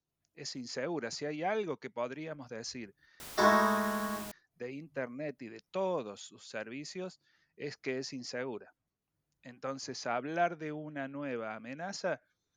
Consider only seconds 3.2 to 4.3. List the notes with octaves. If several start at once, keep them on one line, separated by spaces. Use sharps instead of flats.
G#3 A3 D#4 E4 F#4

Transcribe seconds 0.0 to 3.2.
es insegura. Si hay algo que podríamos decir